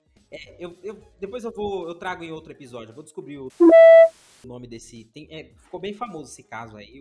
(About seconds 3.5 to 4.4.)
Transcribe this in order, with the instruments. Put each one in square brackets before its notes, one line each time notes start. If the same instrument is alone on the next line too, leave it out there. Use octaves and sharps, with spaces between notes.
[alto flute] F4
E4
E5